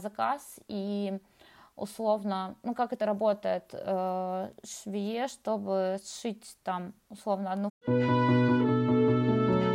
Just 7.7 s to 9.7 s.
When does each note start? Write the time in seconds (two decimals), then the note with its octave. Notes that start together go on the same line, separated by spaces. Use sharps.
7.87 B2 B4
8.08 B2
8.28 B2
8.48 B2
8.68 B2 A4
8.88 B2
9.08 B2
9.28 A3
9.48 F#3